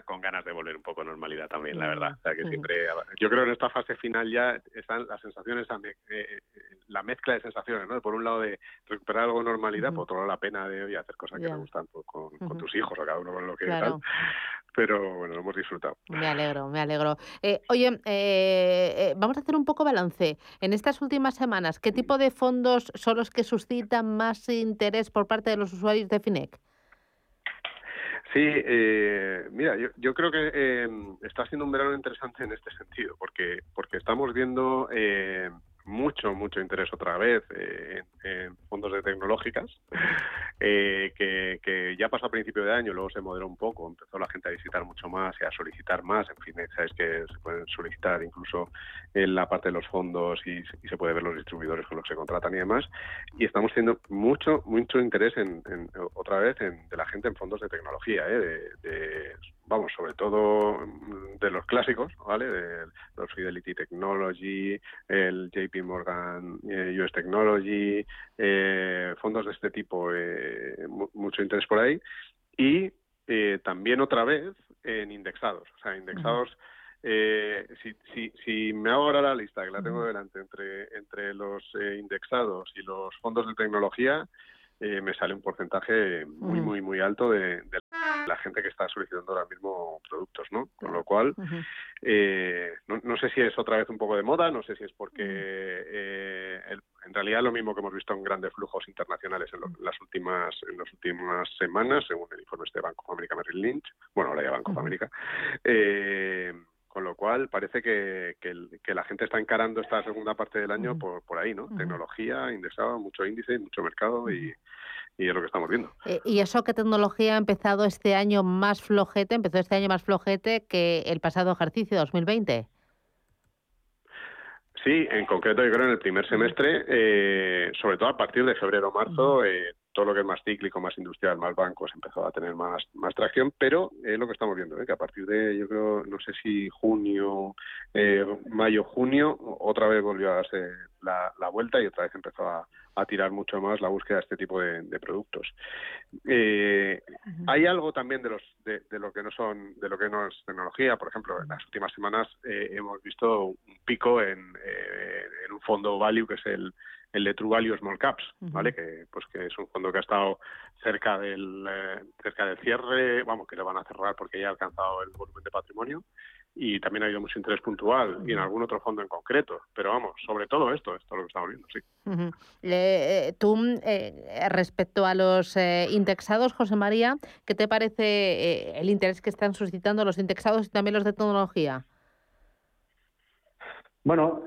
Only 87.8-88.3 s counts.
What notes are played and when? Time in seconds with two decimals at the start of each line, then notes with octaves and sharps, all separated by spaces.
87.93 E4
88.02 D#4
88.11 D4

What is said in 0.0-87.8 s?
con ganas de volver un poco a normalidad también, la Mm, verdad. O sea, que mm. siempre, yo creo que en esta fase final ya están las sensaciones, también, eh, la mezcla de sensaciones, ¿no? Por un lado de recuperar algo de normalidad, por otro lado la pena de oye, hacer cosas que Ya. te gustan pues, con, tus hijos o cada uno con lo que Claro. tal. Pero bueno, lo hemos disfrutado. Me alegro, me alegro. Eh, oye, eh, eh, vamos a hacer un poco balance. En estas últimas semanas, ¿qué tipo de fondos son los que suscitan más interés por parte de los usuarios de FINEC? Sí, eh, mira, yo, yo creo que eh, está siendo un verano interesante en este sentido, porque porque estamos viendo eh, mucho, mucho interés otra vez eh, en, fondos de tecnológicas, eh, que, que ya pasó a principio de año, luego se moderó un poco, empezó la gente a visitar mucho más y a solicitar más, en fin, sabes que se pueden solicitar incluso en la parte de los fondos y, se puede ver los distribuidores con los que se contratan y demás, y estamos teniendo mucho, mucho interés en, otra vez en, de la gente en fondos de tecnología, ¿eh? de, vamos, sobre todo de los clásicos, ¿vale? De los Fidelity Technology, el JP Morgan eh, US Technology, eh, fondos de este tipo, eh, mu- mucho interés por ahí. Y eh, también otra vez en indexados, o sea, indexados. eh, si, si, si me hago ahora la lista, que la tengo delante, entre, entre los eh, indexados y los fondos de tecnología, eh, me sale un porcentaje muy, Ujú. muy, muy alto de, de